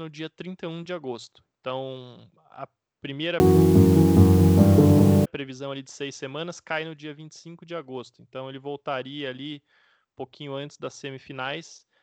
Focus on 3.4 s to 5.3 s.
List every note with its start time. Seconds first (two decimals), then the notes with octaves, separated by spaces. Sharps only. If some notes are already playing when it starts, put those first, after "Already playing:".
Already playing: F#2 E3 F#4
3.55 E3
3.75 F#2
3.95 E3
4.16 F#2
4.38 E3
4.57 G2
4.78 D3
4.99 G2